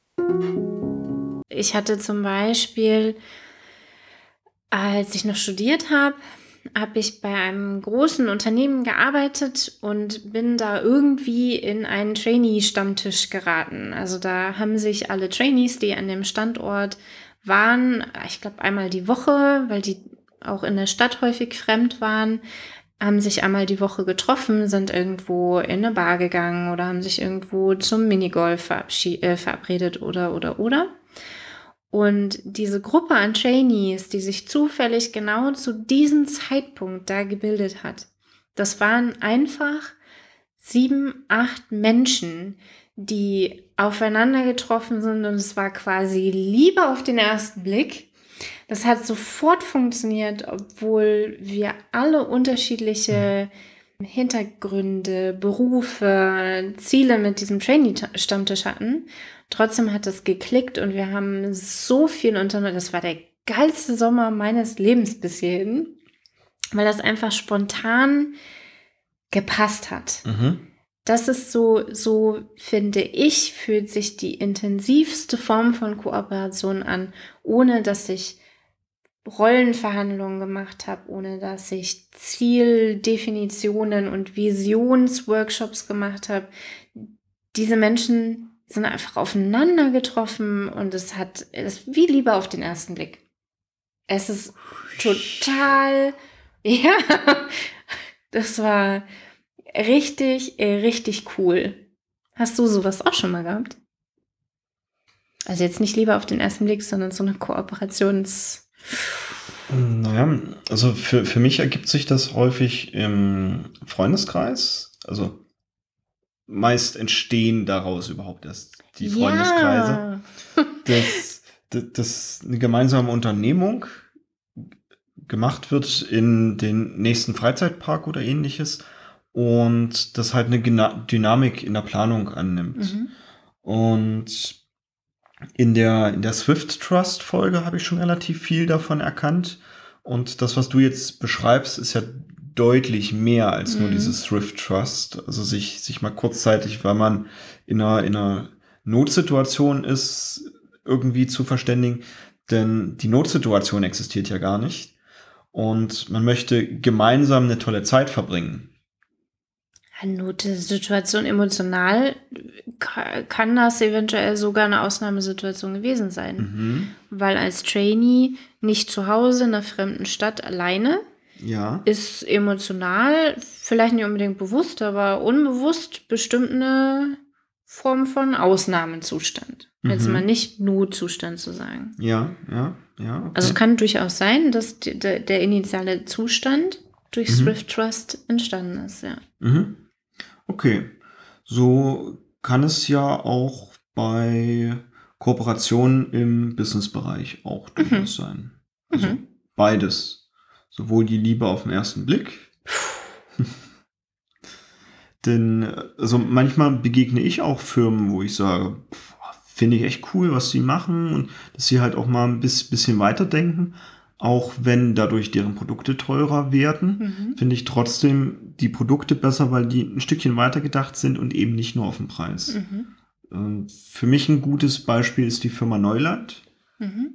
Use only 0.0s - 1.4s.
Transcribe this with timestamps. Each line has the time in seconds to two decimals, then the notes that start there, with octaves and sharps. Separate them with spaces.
0.18 F4
0.28 F3 F#4
0.56 G#3
0.82 C#2
1.09 C#3